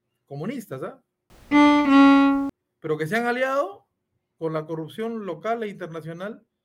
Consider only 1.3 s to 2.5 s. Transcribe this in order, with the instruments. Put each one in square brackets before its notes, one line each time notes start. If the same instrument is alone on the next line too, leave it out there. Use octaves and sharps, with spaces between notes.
[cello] D4
C#4